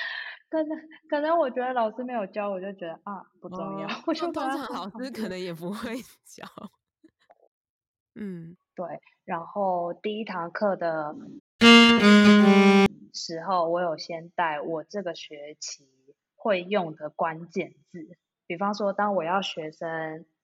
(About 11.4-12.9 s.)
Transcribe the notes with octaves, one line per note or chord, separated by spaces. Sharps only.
A#3
G#3
G3